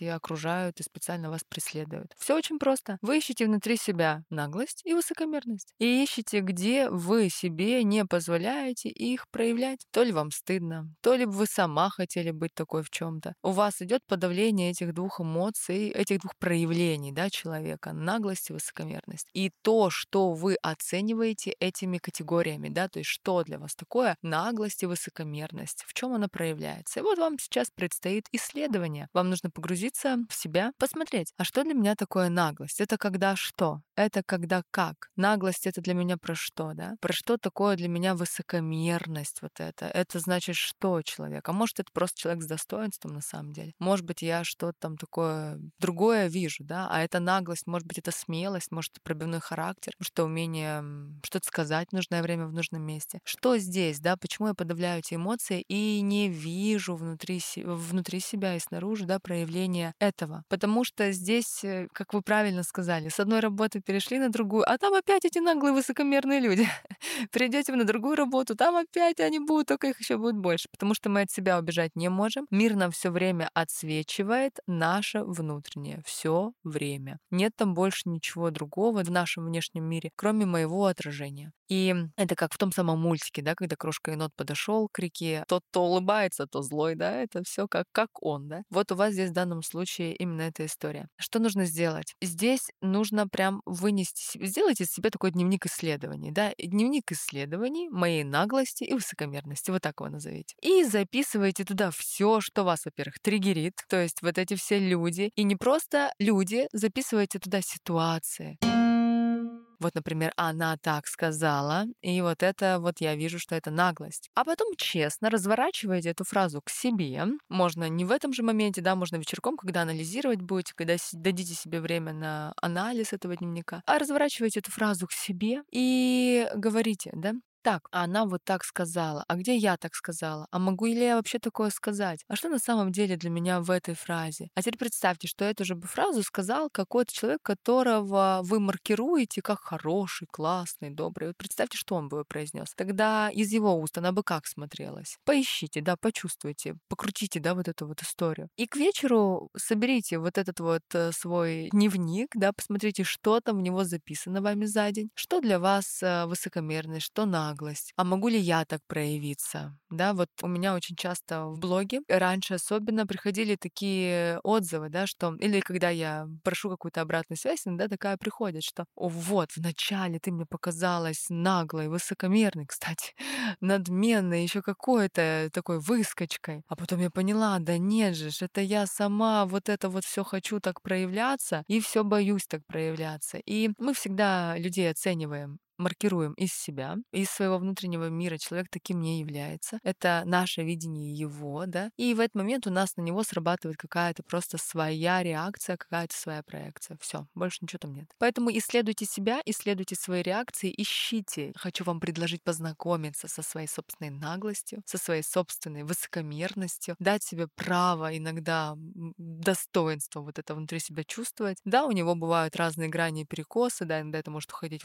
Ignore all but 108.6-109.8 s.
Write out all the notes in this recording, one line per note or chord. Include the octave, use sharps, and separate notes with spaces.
A#3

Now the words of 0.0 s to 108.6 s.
окружают и специально вас преследуют. Все очень просто. Вы ищете внутри себя наглость и высокомерность. И ищете, где вы себе не позволяете их проявлять. То ли вам стыдно, то ли вы сама хотели быть такой в чем-то. У вас идет подавление этих двух эмоций, этих двух проявлений да, человека, наглость и высокомерность. И то, что вы оцениваете этими категориями, да, то есть что для вас такое наглость и высокомерность, в чем она проявляется. И вот вам сейчас предстоит исследование. Вам нужно погрузиться в себя, посмотреть, а что для меня такое наглость? Это когда что? Это когда как? Наглость— это для меня про что, да? Про что такое для меня высокомерность вот это? Это значит что человек? А может, это просто человек с достоинством на самом деле? Может быть, я что что-то там такое другое вижу, да, а это наглость, может быть, это смелость, может, это пробивной характер, это умение что-то сказать в нужное время в нужном месте. Что здесь, да, почему я подавляю эти эмоции и не вижу внутри, внутри себя и снаружи, да, проявления этого? Потому что здесь, э, как вы правильно сказали, с одной работы перешли на другую, а там опять эти наглые высокомерные люди. Придете на другую работу, там опять они будут, только их еще будет больше, потому что мы от себя убежать не можем. Мир нам все время отсвечивает, наше внутреннее все время. Нет там больше ничего другого в нашем внешнем мире, кроме моего отражения. И это как в том самом мультике, да, когда крошка енот подошел к реке, тот то улыбается, то злой, да, это все как, как он, да. Вот у вас здесь в данном случае именно эта история. Что нужно сделать? Здесь нужно прям вынести, сделайте себе такой дневник исследований, да, дневник исследований моей наглости и высокомерности, вот так его назовите. И записывайте туда все, что вас, во-первых, триггерит, то есть вот эти все люди, и не просто люди, записывайте туда ситуации.